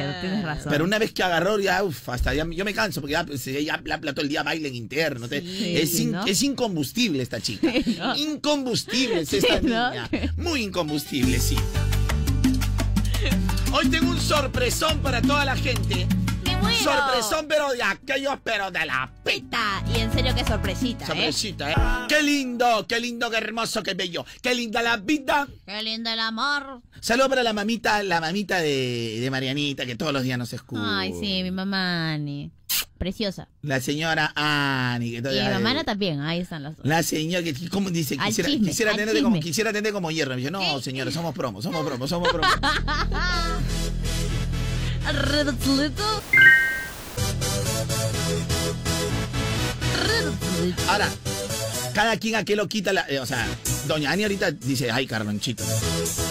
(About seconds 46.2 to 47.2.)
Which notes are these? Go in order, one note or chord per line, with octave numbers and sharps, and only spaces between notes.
G6 A#6 C7 F#7